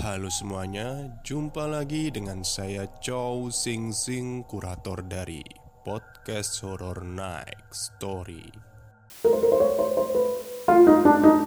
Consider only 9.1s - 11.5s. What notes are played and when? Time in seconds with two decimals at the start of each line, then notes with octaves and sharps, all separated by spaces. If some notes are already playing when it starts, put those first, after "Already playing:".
9.25 A#4
9.33 C5
9.43 A#4
9.52 C5
9.60 C#5
9.79 C5
9.97 C5
10.15 B4
10.68 F4
10.87 D#4
11.05 D4
11.23 D#4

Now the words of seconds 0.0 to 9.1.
Halo semuanya Jumpa lagi dengan saya Chow Sing Sing Kurator dari Podcast Horror Night Story.